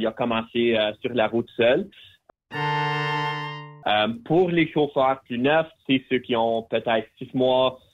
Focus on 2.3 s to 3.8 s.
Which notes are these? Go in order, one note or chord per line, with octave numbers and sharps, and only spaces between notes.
D3 A#4 F#5 A5 A#5 C6